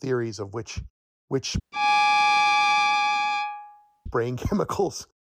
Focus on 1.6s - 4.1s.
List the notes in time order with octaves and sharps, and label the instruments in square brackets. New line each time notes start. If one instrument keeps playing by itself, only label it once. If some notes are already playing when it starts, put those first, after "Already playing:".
[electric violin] G#5 D6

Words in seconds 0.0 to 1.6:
theories of which, which